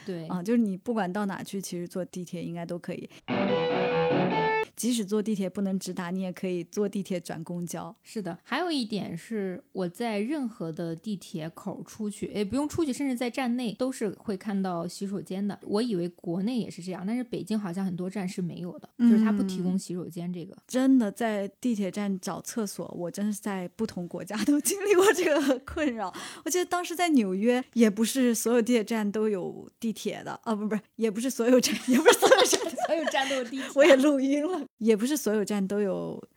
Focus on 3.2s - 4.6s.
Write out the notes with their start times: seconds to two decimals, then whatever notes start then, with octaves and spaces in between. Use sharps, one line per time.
3.30 B2 G3
3.49 E2 B4
3.70 D3 F#3 B3
3.91 E2
4.10 D3 F#3 B3
4.31 E2 A4